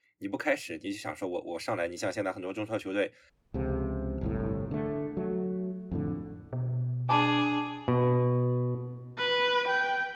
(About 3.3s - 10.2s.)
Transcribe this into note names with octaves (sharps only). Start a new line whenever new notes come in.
C#2 C3 F3
G1 C2 A2
D3 A3
F#3 A3
F2 A2 D3
B2
D4 G#4 G#5 A5 B5 D6
B2
B4
G5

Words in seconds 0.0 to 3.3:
你不开始，你就想说我我上来，你像现在很多中超球队